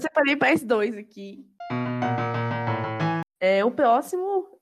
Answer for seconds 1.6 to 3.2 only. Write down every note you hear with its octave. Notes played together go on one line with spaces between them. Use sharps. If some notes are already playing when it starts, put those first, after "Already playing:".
Already playing: F5
B2
B2
A#2 F#5
A#2
A#2
A#2
A2
A2
E3 G#5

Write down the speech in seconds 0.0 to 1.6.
separei mais dois aqui.